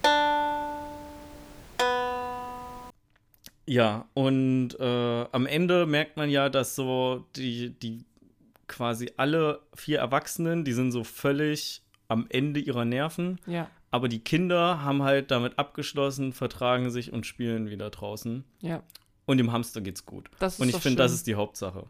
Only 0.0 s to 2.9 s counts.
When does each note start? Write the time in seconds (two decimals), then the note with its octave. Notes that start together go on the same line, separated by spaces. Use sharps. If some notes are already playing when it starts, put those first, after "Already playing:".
0.04 D4
1.79 B3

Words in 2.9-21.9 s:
ja, und äh, am Ende merkt man ja, dass so die, die quasi alle vier Erwachsenen, die sind so völlig am Ende ihrer Nerven. Ja, Aber die Kinder haben halt damit abgeschlossen, vertragen sich und spielen wieder draußen. ja. Und dem Hamster geht's gut. Das ist und ich finde, das ist die Hauptsache.